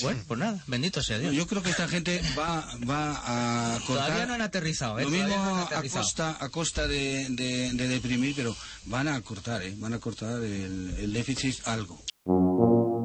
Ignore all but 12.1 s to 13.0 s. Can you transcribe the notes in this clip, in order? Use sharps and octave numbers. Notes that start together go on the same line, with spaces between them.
F#2
A#2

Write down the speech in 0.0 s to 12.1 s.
Bueno, pues nada, bendito sea Dios. Yo creo que esta gente va, va a cortar. Todavía no han aterrizado, ¿eh? Lo Todavía mismo no han a aterrizado. costa, a costa de, de- de deprimir, pero van a cortar, ¿eh? Van a cortar el, el déficit algo.